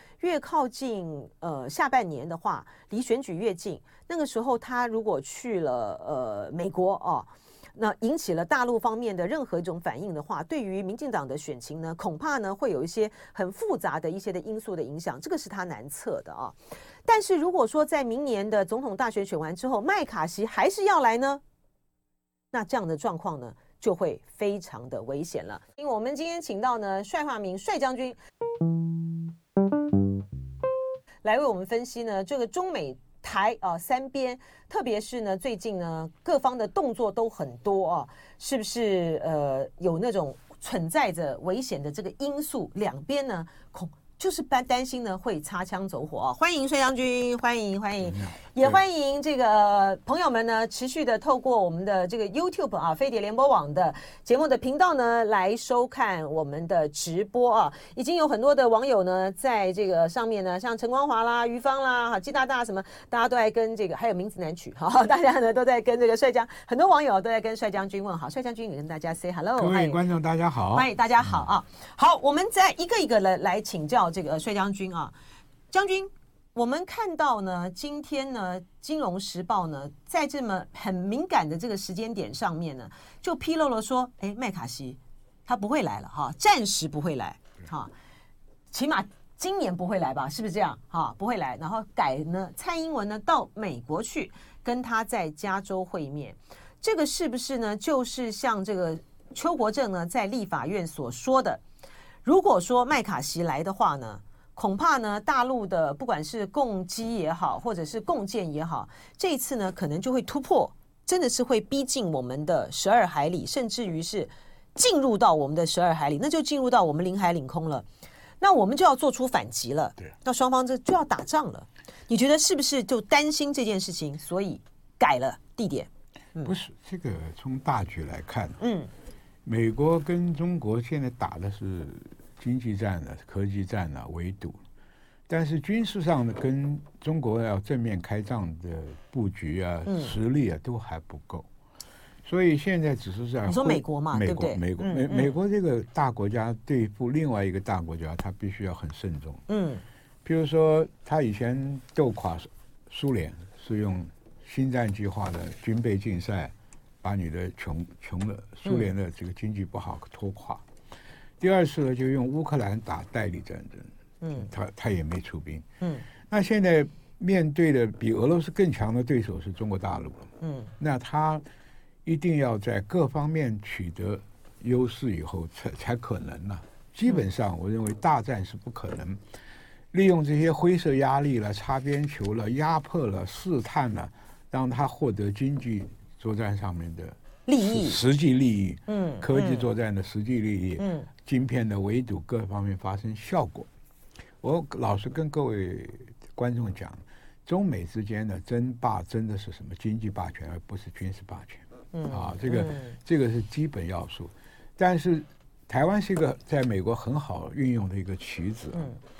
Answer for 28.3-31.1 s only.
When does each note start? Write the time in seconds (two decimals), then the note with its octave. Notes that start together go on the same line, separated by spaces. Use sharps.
28.41 A#4
28.61 E3
29.57 G3
29.72 D4
29.93 G2
30.33 C2
30.64 C5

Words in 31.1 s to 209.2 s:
来为我们分析呢这个中美。台啊，三边，特别是呢，最近呢，各方的动作都很多啊，是不是？呃，有那种存在着危险的这个因素，两边呢恐。就是担担心呢会擦枪走火啊！欢迎帅将军，欢迎欢迎，也欢迎这个朋友们呢持续的透过我们的这个 YouTube 啊飞碟联播网的节目的频道呢来收看我们的直播啊！已经有很多的网友呢在这个上面呢，像陈光华啦、于芳啦、哈、季大大什么，大家都在跟这个还有名字难取哈， 大家呢都在跟这个帅将，很多网友都在跟帅将军问好，帅将军也跟大家 say hello，各位观众大家好，欢迎大家好啊！好，我们再一个一个来来请教。这个帅将军啊，将军，我们看到呢，今天呢，《金融时报》呢，在这么很敏感的这个时间点上面呢，就披露了说，哎，麦卡锡他不会来了哈，暂时不会来哈，起码今年不会来吧？是不是这样哈？不会来，然后改呢，蔡英文呢到美国去跟他在加州会面，这个是不是呢？就是像这个邱国正呢在立法院所说的。如果说麦卡锡来的话呢，恐怕呢，大陆的不管是共机也好，或者是共建也好，这一次呢，可能就会突破，真的是会逼近我们的十二海里，甚至于是进入到我们的十二海里，那就进入到我们领海领空了，那我们就要做出反击了。对，那双方这就要打仗了。你觉得是不是就担心这件事情，所以改了地点？嗯、不是这个，从大局来看，嗯。美国跟中国现在打的是经济战呢、科技战呢、围堵，但是军事上的跟中国要正面开仗的布局啊、实力啊都还不够，所以现在只是在你说美国嘛，美国、美国、美美国这个大国家对付另外一个大国家，他必须要很慎重。嗯，比如说他以前斗垮苏联是用星战计划的军备竞赛。把你的穷穷的苏联的这个经济不好拖垮。嗯、第二次呢，就用乌克兰打代理战争。嗯，他他也没出兵。嗯，那现在面对的比俄罗斯更强的对手是中国大陆。嗯，那他一定要在各方面取得优势以后才才可能呢、啊。基本上，我认为大战是不可能。利用这些灰色压力了、擦边球了、压迫了、试探了，让他获得经济。作战上面的利益、实际利益，嗯，科技作战的实际利益，嗯，晶片的围堵各方面发生效果。我老实跟各位观众讲，中美之间的争霸真的是什么经济霸权，而不是军事霸权。嗯啊，这个、嗯、这个是基本要素。但是台湾是一个在美国很好运用的一个棋子。嗯，